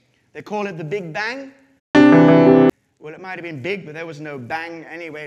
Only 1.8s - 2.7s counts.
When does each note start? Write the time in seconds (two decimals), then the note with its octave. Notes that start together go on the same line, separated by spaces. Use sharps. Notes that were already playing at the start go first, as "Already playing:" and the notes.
1.95 C3 D4
2.12 E3
2.28 E3
2.46 C3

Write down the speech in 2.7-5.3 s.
Well, it might have been big, but there was no bang anyway.